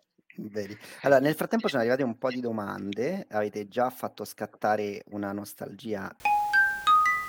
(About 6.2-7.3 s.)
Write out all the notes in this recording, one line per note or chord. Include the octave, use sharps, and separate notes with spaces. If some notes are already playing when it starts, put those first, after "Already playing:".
G#5
G6
D#6
B6